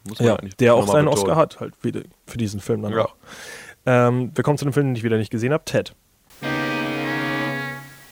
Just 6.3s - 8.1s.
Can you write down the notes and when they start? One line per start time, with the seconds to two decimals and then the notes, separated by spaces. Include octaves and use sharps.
6.43 C#3 A#3 B3 D#4 G4
7.05 C#4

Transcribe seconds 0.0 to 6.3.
Muss man Ja, der auch seinen betonen. Oscar hat, halt wieder für diesen Film dann Ja. auch. Ähm, wir kommen zu dem Film, den ich wieder nicht gesehen habe, Ted.